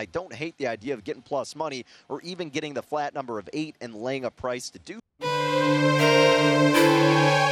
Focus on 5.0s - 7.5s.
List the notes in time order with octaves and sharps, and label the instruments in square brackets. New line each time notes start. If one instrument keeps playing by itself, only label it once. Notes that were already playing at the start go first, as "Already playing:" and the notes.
[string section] D3 [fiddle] B4 [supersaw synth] C5
[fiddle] A#4 [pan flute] E5
[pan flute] E4 [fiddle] A4 B4 [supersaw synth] C#5 G5 G#5